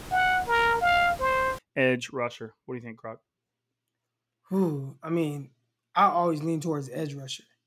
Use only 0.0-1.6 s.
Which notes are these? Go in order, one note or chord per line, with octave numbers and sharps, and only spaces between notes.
F#5
A#4
F5
C5